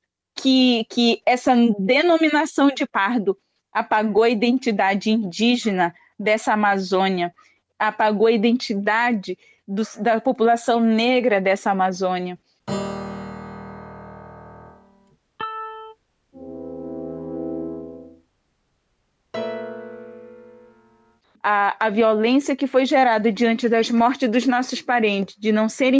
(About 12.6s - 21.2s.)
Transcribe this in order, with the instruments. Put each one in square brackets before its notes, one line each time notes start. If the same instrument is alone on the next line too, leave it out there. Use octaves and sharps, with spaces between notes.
[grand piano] D#1 D#5 [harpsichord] G3 G4
[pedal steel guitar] A4 E6
[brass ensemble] E2 E3 C4
[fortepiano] A#2 A3 A#4 [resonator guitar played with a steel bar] B4 E5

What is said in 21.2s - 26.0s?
A, a, violência que foi gerada diante das mortes dos nossos parentes, de não serem